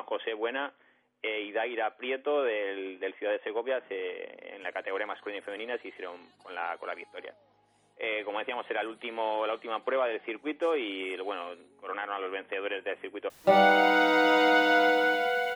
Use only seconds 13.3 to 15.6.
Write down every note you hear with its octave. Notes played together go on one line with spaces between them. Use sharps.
G3 D#4 B4 F5 F#5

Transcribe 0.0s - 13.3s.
José Buena e Idaira Prieto del, del Ciudad de Segovia se- en la categoría masculina y femenina se hicieron con la, con la victoria. Eh, como decíamos, era el último, la última prueba del circuito y bueno, coronaron a los vencedores del circuito